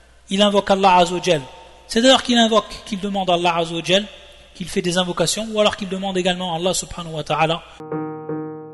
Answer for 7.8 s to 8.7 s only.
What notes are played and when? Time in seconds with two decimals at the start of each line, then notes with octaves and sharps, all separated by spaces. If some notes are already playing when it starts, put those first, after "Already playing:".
Already playing: D#3
7.92 D#3
8.29 D#3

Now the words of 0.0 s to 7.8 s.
Il invoque Allah Azzawajal. C'est-à-dire qu'il invoque, qu'il demande Allah Azzawajal, qu'il fait des invocations, ou alors qu'il demande également à Allah subhanahu wa ta'ala